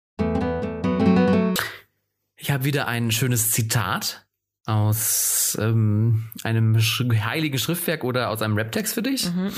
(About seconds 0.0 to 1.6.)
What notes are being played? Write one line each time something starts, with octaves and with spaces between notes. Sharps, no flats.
E2 A3
C4
E2 B3
E2 A3
F#3 B3
A3 C4
F#3
B3
F#3
A3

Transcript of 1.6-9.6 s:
Ich habe wieder ein schönes Zitat aus ähm, einem sch heiligen Schriftwerk oder aus einem Raptext für dich.